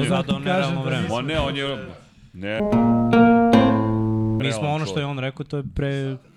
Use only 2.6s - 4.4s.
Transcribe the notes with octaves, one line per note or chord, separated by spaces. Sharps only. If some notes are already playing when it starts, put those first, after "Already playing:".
Already playing: G#3
A#2
A#3
A2 C4